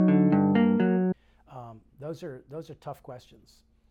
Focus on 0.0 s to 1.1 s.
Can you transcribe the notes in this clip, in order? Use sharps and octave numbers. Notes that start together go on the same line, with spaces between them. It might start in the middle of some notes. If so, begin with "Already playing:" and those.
Already playing: F#3 D#4
D3
G2
A#3
F#3